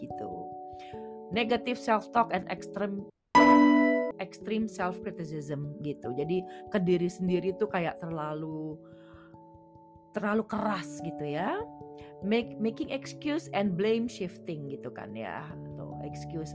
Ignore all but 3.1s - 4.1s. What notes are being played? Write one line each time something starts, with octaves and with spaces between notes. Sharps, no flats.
B3 D4 B4 E5 B5